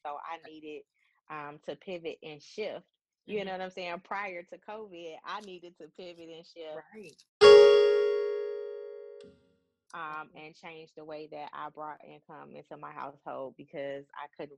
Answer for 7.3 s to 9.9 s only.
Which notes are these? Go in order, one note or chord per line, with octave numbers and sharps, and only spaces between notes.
G#4 A#4 C#5